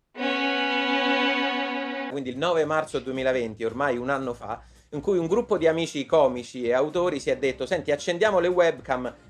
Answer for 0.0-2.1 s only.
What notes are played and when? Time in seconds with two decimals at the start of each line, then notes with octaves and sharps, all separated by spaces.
0.17 B3 C#4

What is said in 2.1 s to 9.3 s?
quindi il 9 marzo 2020, ormai un anno fa, in cui un gruppo di amici comici e autori si è detto, senti, accendiamo le webcam